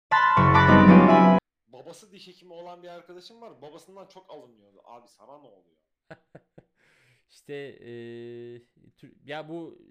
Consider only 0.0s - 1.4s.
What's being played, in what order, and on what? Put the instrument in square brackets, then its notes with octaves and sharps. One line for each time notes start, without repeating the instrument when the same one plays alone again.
[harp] A5 B5 C6 F6 F#6 A6
F#1 C#6
A5 B5 D6 F#6 A6 A#6
F#3 G3 B3 C4 D#4
F#3 G#3 B3 C#4 F4 G4
E5 G#5 B5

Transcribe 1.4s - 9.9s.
Babası diş hekimi olan bir arkadaşım var. Babasından çok alınıyordu. Abi sana ne oluyor? işte e, tür- ya bu